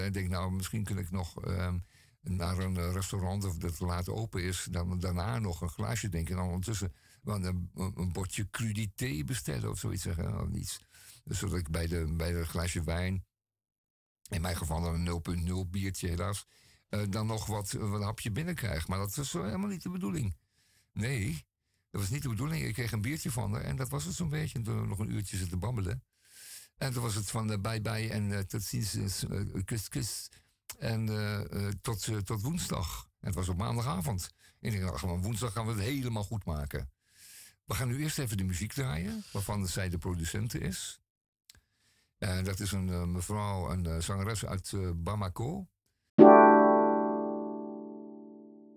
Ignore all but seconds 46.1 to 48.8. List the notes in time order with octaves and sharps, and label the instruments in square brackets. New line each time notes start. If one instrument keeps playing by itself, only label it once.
[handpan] A3 D4 E4 F#4 G4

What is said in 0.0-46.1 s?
En ik denk, nou, misschien kun ik nog. Um, naar een eh, restaurant of dat laat open is, dan daarna nog een glaasje denken. En dan ondertussen een, een bordje crudité bestellen of zoiets zeggen. Of iets. Dus zodat ik bij de, bij de glaasje wijn, in mijn geval een 0,0 biertje helaas, uh, dan nog wat, wat hapje binnenkrijg. Maar dat was helemaal niet de bedoeling. Nee, dat was niet de bedoeling. Ik kreeg een biertje van haar en dat was het zo'n beetje. En toen nog een uurtje zitten babbelen. En toen was het van uh, bye bye en tot ziens, kus kus. En tot, tot woensdag. En het was op maandagavond. En ik dacht gewoon, woensdag gaan we het helemaal goed maken. We gaan nu eerst even de muziek draaien, waarvan zij de producente is. En dat is een uh, mevrouw, een zangeres uit Bamako.